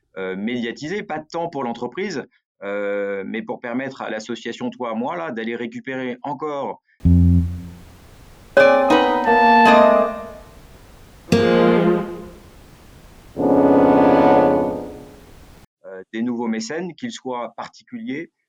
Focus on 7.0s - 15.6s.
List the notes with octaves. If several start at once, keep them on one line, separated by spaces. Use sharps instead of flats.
F2
C4 G#4 C#5 D5 G#5
B3 D#4 B4
A#3 A5
G#3 A3 C4 D5 D#5
F3 G#3 A#3
F2 G#2 C#3 B3 C#4 D4